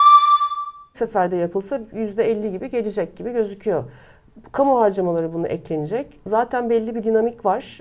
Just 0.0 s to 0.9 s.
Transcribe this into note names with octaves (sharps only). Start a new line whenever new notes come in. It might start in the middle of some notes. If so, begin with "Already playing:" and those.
Already playing: D6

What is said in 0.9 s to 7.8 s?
seferde yapılsa %50 gibi gelecek gibi gözüküyor kamu harcamaları bunu eklenecek. Zaten belli bir dinamik var.